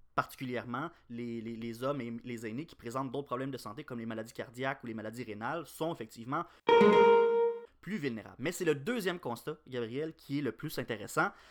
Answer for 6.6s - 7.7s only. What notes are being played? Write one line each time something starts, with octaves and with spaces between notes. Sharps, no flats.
A#4
G#3
A#4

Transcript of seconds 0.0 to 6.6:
particulièrement les, les, hommes et les aînés qui présentent d'autres problèmes de santé comme les maladies cardiaques ou les maladies rénales sont effectivement